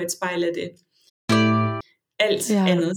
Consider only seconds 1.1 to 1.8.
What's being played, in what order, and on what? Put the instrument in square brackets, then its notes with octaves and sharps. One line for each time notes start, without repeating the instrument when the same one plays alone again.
[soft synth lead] A2 [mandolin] E4 G4 D5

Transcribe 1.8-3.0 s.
alt ja. andet.